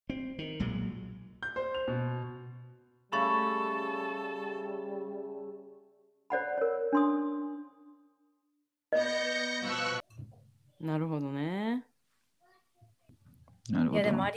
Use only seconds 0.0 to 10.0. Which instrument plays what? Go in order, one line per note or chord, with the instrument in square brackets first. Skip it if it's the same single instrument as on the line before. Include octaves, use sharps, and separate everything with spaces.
[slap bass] C4
D#3
B1 A#2 F#3 G#3
[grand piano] G6
C5
F7
B2
[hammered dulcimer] C#3 A3 [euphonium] G3 [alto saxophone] A4 [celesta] B5 C#6 A6
[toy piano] C5 D5 F#5 B5
A#4 C#5
D4 C6 D#6
[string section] B3 D5 [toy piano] D#5 [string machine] G6 A#6 C#7
[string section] B2 F3 B3 [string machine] C#6 E6 F#6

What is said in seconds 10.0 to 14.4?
なるほどね。なるほいや、でもあど。